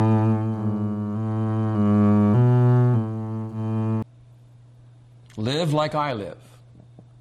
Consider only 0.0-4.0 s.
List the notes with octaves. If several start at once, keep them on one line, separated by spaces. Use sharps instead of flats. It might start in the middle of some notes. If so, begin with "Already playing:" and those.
Already playing: A2
G#2
A2
G#2
B2
A2
A2